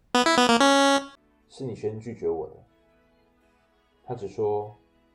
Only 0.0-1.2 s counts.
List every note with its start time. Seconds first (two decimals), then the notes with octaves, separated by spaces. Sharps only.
0.15 B3
0.26 E4
0.37 B3
0.49 A#3
0.60 C#4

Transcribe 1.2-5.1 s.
是你先拒绝我的。他只说